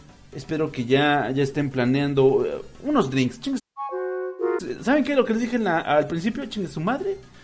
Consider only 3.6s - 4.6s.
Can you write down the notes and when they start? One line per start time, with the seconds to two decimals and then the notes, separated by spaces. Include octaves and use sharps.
3.77 G#5 C#6
3.90 F#4 C5
4.39 F4 F#4 G#4 A#4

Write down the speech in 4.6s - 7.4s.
¿Saben qué? Lo que les dije al principio, chingue su madre.